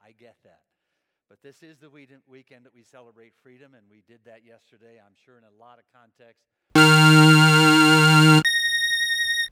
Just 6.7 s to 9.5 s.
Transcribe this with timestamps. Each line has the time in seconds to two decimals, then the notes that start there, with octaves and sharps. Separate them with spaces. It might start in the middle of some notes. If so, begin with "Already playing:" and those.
6.75 D#3 F6
8.45 A#6